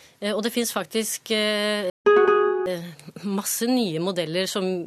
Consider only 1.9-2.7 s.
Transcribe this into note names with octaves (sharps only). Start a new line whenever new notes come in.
G#4
F#4
G#4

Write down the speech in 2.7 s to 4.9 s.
masse nye modeller som